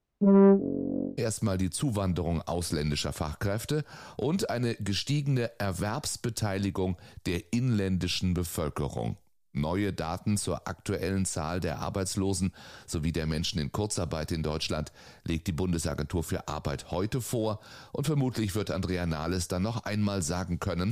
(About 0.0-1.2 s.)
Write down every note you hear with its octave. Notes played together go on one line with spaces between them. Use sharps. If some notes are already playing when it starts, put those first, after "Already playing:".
G3
F#1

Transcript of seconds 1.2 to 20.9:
Erstmal die Zuwanderung ausländischer Fachkräfte und eine gestiegene Erwerbsbeteiligung der inländischen Bevölkerung. Neue Daten zur aktuellen Zahl der Arbeitslosen sowie der Menschen in Kurzarbeit in Deutschland legt die Bundesagentur für Arbeit heute vor und vermutlich wird Andrea Nahles dann noch einmal sagen können.